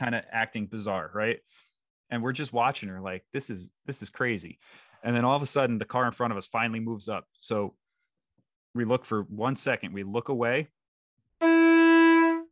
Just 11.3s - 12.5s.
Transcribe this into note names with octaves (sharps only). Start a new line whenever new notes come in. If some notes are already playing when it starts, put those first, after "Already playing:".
E4